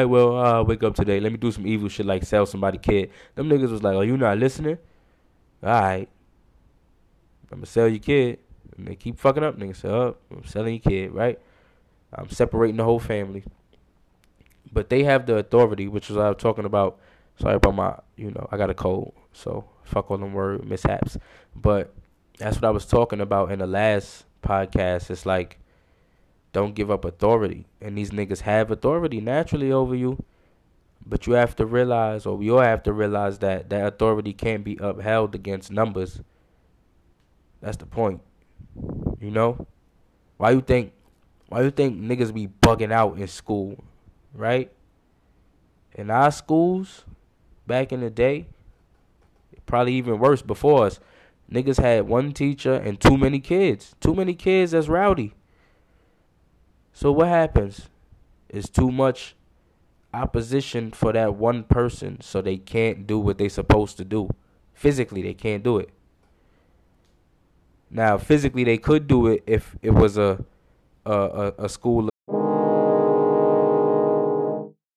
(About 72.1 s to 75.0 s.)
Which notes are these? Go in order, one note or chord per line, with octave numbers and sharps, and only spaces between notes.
B2 D3 D#3 G#3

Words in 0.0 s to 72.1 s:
well, uh, wake up today. Let me do some evil shit like sell somebody kid. Them niggas was like, oh, you not listening? All right. I'm gonna sell your kid. And they keep fucking up. Niggas say, oh, I'm selling your kid, right? I'm separating the whole family. But they have the authority, which is what I was talking about. Sorry about my, you know, I got a cold, so fuck all them word mishaps. But that's what I was talking about in the last podcast. It's like, don't give up authority. And these niggas have authority naturally over you. But you have to realize, or we all have to realize that that authority can't be upheld against numbers that's the point. You know? Why you think why you think niggas be bugging out in school, right? In our schools, back in the day, probably even worse before us, niggas had one teacher and too many kids. Too many kids that's rowdy. So what happens? Is too much opposition for that one person so they can't do what they're supposed to do. Physically they can't do it. Now, physically, they could do it if it was a a, a school